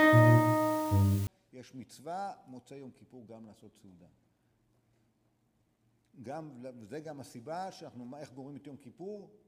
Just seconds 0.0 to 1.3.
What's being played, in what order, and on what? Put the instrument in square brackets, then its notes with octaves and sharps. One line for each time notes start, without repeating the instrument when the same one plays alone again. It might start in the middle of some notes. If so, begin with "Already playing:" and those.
Already playing: [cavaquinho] D#4 D#5
[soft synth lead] A#2
G2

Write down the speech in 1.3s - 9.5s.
יש מצווה מוצאי יום כיפור גם לעשות סעודה. גם, וזה גם הסיבה שאנחנו, איך גומרים את יום כיפור?